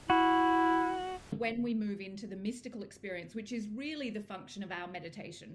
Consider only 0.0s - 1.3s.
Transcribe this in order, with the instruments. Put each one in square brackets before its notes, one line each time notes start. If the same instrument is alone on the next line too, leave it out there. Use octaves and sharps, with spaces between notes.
[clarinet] E4 [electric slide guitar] F#4